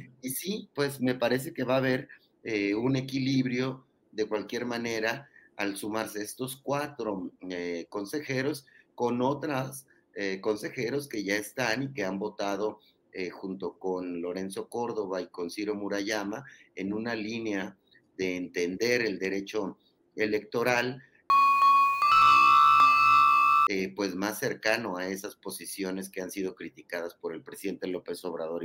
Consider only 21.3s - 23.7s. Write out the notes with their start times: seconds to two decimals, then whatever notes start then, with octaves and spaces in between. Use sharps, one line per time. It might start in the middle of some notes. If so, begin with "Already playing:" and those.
Already playing: C#6
21.62 C#6
22.02 D6
22.12 E6
22.22 D6
22.80 D6